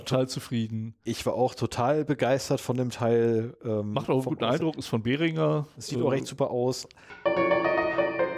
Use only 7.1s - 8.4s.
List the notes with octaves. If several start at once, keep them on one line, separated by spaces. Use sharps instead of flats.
D5
C#5
D5
D#5
D#5
D5
C5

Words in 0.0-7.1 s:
total zufrieden. Ich war auch total begeistert von dem Teil. Ähm, Macht auch einen guten. Eindruck, ist von Behringer. Sieht Äh, auch recht super aus.